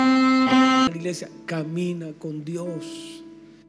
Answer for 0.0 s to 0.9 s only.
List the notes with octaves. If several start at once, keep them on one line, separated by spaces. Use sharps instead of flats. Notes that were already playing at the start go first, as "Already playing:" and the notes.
Already playing: C4
C4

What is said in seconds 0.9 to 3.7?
a la iglesia, camina con Dios.